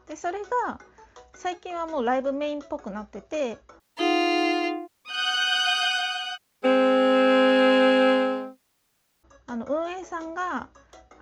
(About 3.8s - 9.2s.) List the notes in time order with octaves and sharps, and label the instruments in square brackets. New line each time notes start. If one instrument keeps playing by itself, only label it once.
[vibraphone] D#4 G#4 F#5 [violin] F4
[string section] F#5 D#6 F#6 G6
[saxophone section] G#3 C4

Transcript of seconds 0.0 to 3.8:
でそれが最近はもうライブメインっぽくなってて